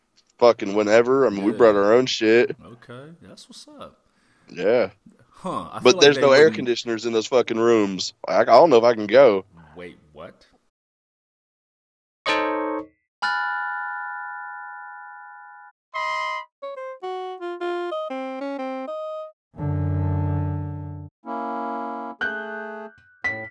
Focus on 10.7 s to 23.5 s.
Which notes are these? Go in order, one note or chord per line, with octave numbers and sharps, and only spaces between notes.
D#4 A4 C5 C#5 D#5 C#6
G#5 B5 F6 F#6 A6
D#5 B5 C6
C#5
C5
F#4
F4
F4
D#5
C4
C#4
C4
D#5
F#2 D3
A#3 C#4 E4
A3 G#4 F#6 G6
A2 B6